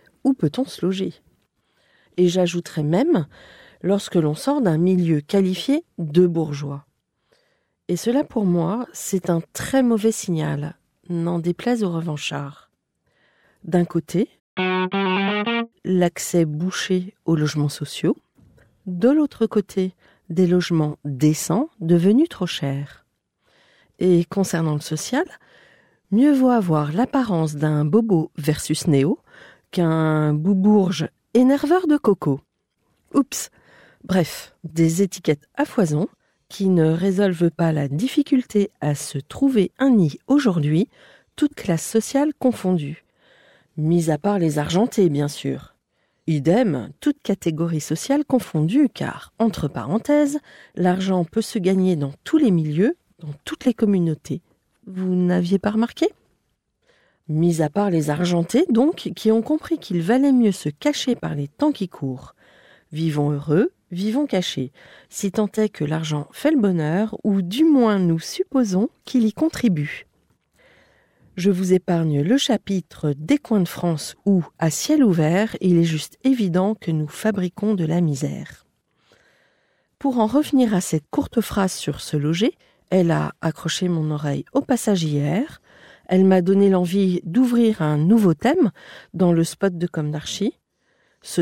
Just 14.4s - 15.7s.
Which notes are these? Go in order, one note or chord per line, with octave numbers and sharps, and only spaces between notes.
F#3
G3
F#3
G3
G#3
A#3